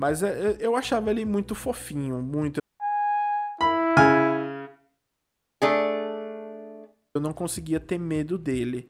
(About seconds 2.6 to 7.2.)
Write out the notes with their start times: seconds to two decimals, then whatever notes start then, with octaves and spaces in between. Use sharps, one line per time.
2.82 G#5
3.61 E4 B5
3.97 C#3 G#5 F6
5.62 A3 D4 G#4